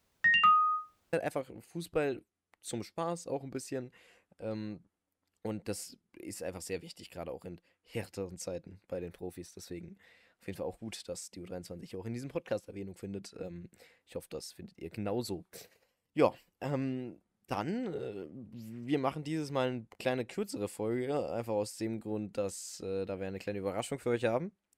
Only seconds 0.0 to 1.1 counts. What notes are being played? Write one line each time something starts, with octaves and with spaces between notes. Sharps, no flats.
A#6
F7
D#6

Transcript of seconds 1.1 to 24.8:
halt einfach Fußball zum Spaß auch ein bisschen. Ähm, und das ist einfach sehr wichtig, gerade auch in härteren Zeiten bei den Profis. Deswegen auf jeden Fall auch gut, dass die U23 auch in diesem Podcast Erwähnung findet. Ähm, ich hoffe, das findet ihr genauso. Ja, ähm, dann, äh, wir machen dieses Mal eine kleine kürzere Folge, einfach aus dem Grund, dass äh, da wir eine kleine Überraschung für euch haben.